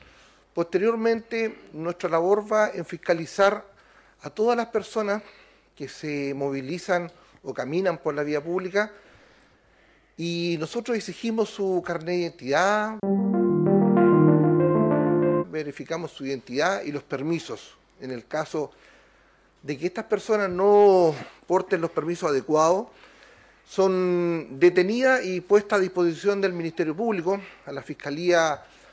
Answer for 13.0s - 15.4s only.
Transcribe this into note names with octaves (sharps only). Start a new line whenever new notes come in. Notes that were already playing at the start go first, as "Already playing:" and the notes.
G3
A#3
F4
D#3
G3
A#3
F4
D#3
D4
F4
C5
A3
D4
F4
C5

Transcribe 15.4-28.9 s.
verificamos su identidad y los permisos. En el caso de que estas personas no porten los permisos adecuados, son detenidas y puestas a disposición del Ministerio Público, a la Fiscalía